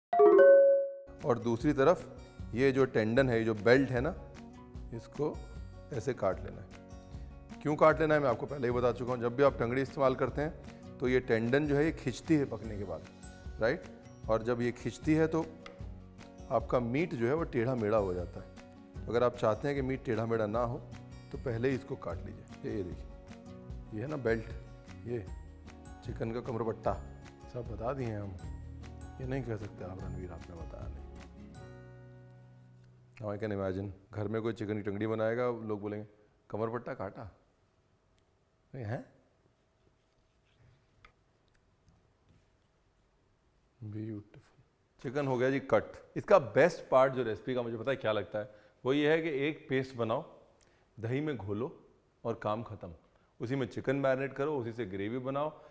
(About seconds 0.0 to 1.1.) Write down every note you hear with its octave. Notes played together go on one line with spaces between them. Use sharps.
F5
G#4
F4
G4
C#5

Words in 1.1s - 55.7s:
और दूसरी तरफ़ ये जो टेंडन है, ये जो बेल्ट है ना, इसको ऐसे काट लेना है। क्यों काट लेना है, मैं आपको पहले ही बता चुका हूँ। जब भी आप टंगड़ी इस्तेमाल करते हैं तो ये टेंडन जो है, ये खिंचती है पकने के बाद राइट और जब ये खिंचती है तो आपका मीट जो है, वो टेढ़ा मेढ़ा हो जाता है। तो अगर आप चाहते हैं कि मीट टेढ़ा मेढ़ा ना हो तो पहले ही इसको काट लीजिए। ये ये देखिए, ये है ना बेल्ट, ये चिकन का कमरपट्टा सब बता दिए हैं हम। ये नहीं कह सकते आप, रणवीर, आपने बताया नहीं। आई कैन इमेजिन घर में कोई चिकन की टंगड़ी बनाएगा, लोग बोलेंगे कमरपट्टा काटा? है? ब्यूटिफुल चिकन हो गया जी कट इसका बेस्ट पार्ट जो रेसिपी का मुझे पता है क्या लगता है? वो ये है कि एक पेस्ट बनाओ, दही में घोलो और काम ख़त्म. उसी में चिकन मैरिनेट करो, उसी से ग्रेवी बनाओ,